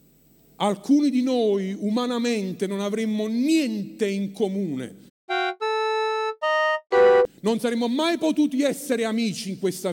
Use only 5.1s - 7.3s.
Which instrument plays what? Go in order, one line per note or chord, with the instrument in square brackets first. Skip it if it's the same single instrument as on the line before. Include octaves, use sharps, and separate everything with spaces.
[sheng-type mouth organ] F#4 F5 G5
A4 E6
D#5 A#5
[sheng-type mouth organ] F#4 G4 B5 [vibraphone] B4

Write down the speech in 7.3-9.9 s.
non saremmo mai potuti essere amici in questa